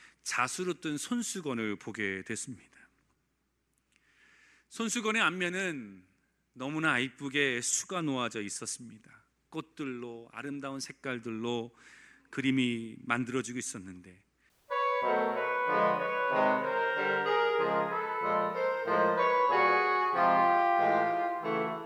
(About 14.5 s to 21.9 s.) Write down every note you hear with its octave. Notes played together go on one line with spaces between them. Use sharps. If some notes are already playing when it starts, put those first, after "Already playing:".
B4 C#5
B2 F#3 A3 A#4 C5
B4 C#5
D3 F3 G#3
B4 C#5
C3 D#3 G#3
A#4 C5
D3 G3
G#4 A#4
C#3 F3 G#3 G#4 A#4
A4 B4
A#2 F3 G#3
A#4 C5
A2 F3 G#3 A#4 C5
B4 C#5
A#2 G3 F#4 G#4
C3 F3 G#3 F4 G4
A2 E3 G#3
C#3 E3 A3 E4 F#4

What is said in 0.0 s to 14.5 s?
자수로 뜬 손수건을 보게 됐습니다. 손수건의 앞면은 너무나 이쁘게 수가 놓아져 있었습니다. 꽃들로 아름다운 색깔들로 그림이 만들어지고 있었는데